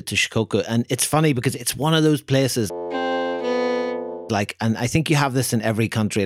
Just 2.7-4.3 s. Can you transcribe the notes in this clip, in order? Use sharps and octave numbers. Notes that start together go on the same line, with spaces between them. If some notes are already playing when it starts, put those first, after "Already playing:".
Already playing: F2
C4
B3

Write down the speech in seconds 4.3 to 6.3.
Like, and I think you have this in every country.